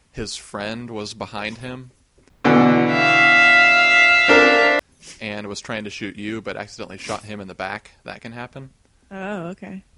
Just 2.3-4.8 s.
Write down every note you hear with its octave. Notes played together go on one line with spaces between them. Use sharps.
B2 D3 E3
E5 F5
C4 D4 A#4